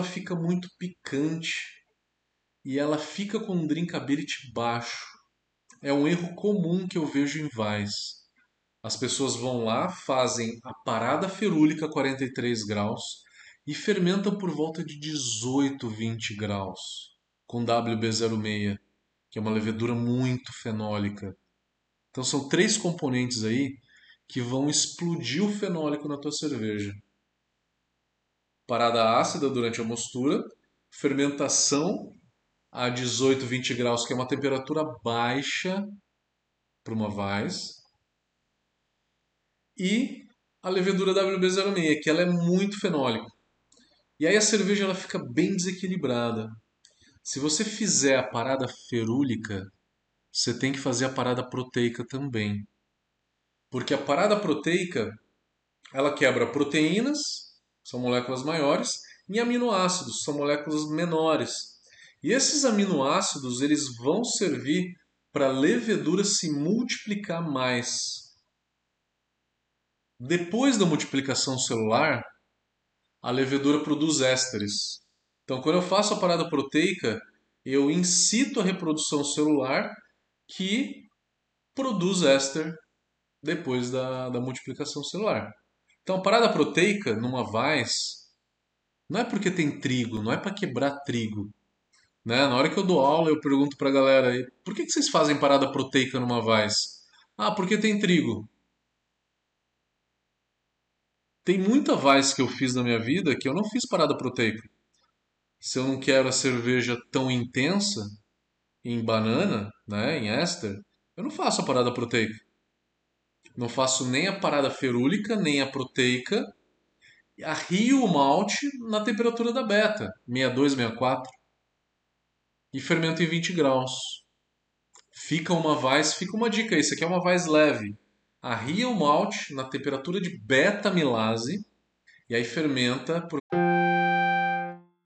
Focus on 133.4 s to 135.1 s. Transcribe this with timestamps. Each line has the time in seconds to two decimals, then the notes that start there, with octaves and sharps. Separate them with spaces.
133.52 F3 G5